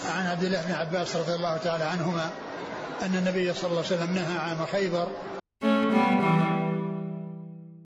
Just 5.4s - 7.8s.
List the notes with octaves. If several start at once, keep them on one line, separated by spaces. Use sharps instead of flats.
A3 C#4
G3 B3
E3 G3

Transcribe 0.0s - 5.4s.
عن عبد الله بن عباس رضي الله تعالى عنهما أن النبي صلى الله عليه وسلم نهى عام خيبر